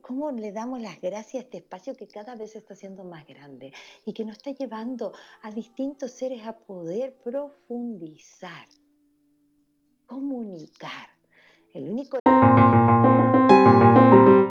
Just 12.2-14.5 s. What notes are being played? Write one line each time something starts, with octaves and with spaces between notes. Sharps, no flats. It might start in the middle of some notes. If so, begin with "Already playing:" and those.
C4 A#5
A#2
A#2
A#2
A#2
C4
C4
C4
G3 G#5
A#2
A#2
C4
G3 A#5
G3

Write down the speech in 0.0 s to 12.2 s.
cómo le damos las gracias a este espacio que cada vez está siendo más grande y que nos está llevando a distintos seres a poder profundizar, comunicar. El único